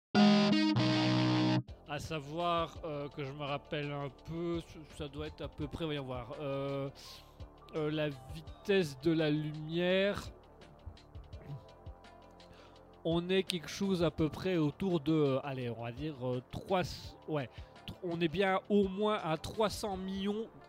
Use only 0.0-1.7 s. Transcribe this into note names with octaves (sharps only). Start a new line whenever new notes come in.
G#3 G4 D#5
D#4
B1 D#4